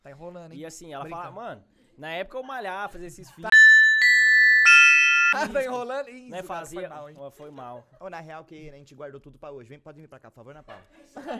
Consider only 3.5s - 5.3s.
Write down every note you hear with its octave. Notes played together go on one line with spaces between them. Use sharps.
A6
B6
F6 D#7 E7